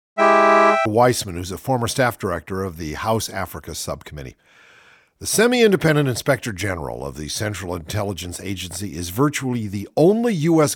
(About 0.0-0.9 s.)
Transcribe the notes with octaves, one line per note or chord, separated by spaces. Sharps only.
G#3 E4 G4 E5 G5